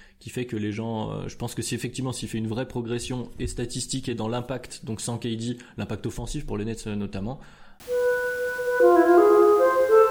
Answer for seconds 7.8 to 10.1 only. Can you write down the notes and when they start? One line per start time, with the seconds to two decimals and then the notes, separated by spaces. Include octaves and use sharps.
7.88 B4
8.66 B4
8.82 F4
8.96 E4
9.07 F4
9.18 G#4
9.59 C5
9.89 A4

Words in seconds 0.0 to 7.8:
qui fait que les gens. Euh, je pense que si effectivement, s'il fait une vraie progression et statistique et dans l'impact, donc sans KD, l'impact offensif pour les Nets notamment,